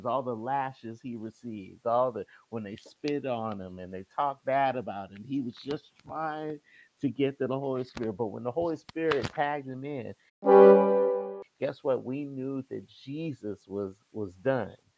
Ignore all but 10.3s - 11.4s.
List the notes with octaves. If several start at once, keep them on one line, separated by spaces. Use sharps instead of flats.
G3 C#4 G4 B4